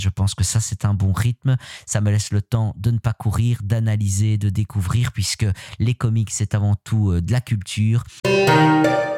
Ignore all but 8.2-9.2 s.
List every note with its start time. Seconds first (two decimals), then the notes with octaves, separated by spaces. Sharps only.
8.25 G3
8.47 D#3
8.84 D5